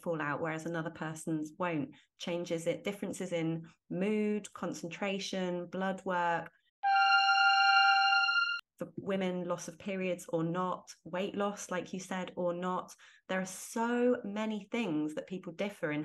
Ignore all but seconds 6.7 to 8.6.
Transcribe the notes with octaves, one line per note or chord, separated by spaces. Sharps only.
G5 F6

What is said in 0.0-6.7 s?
fall out whereas another person's won't changes it differences in mood concentration blood work